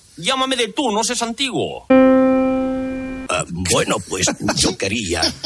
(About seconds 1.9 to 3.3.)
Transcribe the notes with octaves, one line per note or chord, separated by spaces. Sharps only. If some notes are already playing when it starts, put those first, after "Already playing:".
Already playing: C4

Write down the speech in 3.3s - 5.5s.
Ah, bueno, pues yo quería,